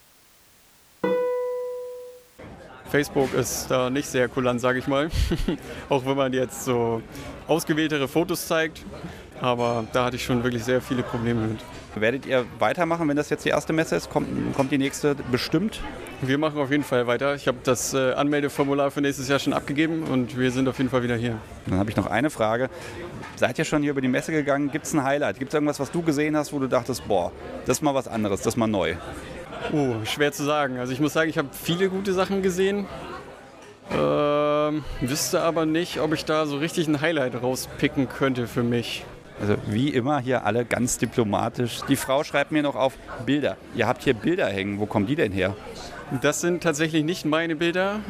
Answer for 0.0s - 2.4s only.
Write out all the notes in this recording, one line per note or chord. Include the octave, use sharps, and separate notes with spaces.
B4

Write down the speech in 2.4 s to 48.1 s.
Facebook ist da nicht sehr kulant, sage ich mal. auch wenn man jetzt so ausgewähltere Fotos zeigt. Aber da hatte ich schon wirklich sehr viele Probleme mit. Werdet ihr weitermachen, wenn das jetzt die erste Messe ist? Kommt, kommt die nächste bestimmt? Wir machen auf jeden Fall weiter. Ich habe das äh, Anmeldeformular für nächstes Jahr schon abgegeben und wir sind auf jeden Fall wieder hier. Dann habe ich noch eine Frage. Seid ihr schon hier über die Messe gegangen? Gibt es ein Highlight? Gibt es irgendwas, was du gesehen hast, wo du dachtest, boah, das ist mal was anderes, das ist mal neu? Oh, schwer zu sagen. Also ich muss sagen, ich habe viele gute Sachen gesehen. Ähm, wüsste aber nicht, ob ich da so richtig ein Highlight rauspicken könnte für mich. Also wie immer hier alle ganz diplomatisch. Die Frau schreibt mir noch auf Bilder. Ihr habt hier Bilder hängen. Wo kommen die denn her? Das sind tatsächlich nicht meine Bilder.